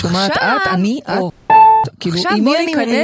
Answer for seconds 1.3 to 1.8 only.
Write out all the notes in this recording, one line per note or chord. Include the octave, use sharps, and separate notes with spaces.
A5